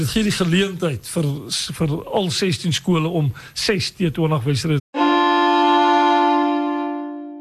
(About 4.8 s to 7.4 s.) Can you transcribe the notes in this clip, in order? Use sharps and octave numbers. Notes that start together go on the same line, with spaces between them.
D4 F4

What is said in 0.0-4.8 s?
dit gee die geleentheid vir vir al 16 skole om 6 T20 wedstryde